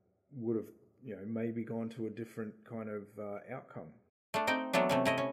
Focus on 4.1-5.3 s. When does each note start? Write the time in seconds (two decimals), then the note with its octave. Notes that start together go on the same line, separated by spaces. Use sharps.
4.34 A3 D4
4.47 C4 D#4 G5
4.73 E3 F#3 A3 B3 D4
4.89 C3 A3 C#4
5.05 A3 E4 D#5
5.18 C#4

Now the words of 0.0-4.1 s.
would have, you know, maybe gone to a different kind of uh, outcome